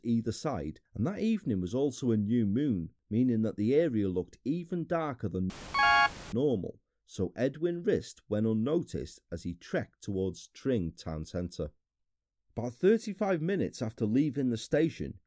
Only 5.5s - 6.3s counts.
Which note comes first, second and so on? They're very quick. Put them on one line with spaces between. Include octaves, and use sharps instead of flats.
C#6 G#5 F5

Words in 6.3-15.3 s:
normal, so Edwin Rist went unnoticed as he trekked towards Tring town centre. About 35 minutes after leaving the station,